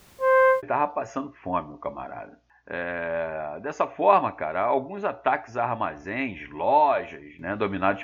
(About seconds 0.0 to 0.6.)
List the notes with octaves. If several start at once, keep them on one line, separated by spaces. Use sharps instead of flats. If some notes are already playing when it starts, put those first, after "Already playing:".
C5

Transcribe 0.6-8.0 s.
estava passando fome, meu camarada. É, dessa forma, cara, alguns ataques a armazéns, lojas, né, dominados